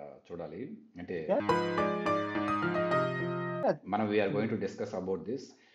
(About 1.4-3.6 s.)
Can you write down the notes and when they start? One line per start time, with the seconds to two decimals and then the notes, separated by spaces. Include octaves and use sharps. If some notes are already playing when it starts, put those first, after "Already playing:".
Already playing: G#2
1.49 F3 B4 B5
1.78 G#3 D5 D6
2.05 G#2 D5 D6
2.35 G#2
2.48 D#6
2.62 F3 F6
2.74 D#5 D#6
2.91 C3 D#5 D#6
3.20 F3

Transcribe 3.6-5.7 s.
మనం we are going to discuss about this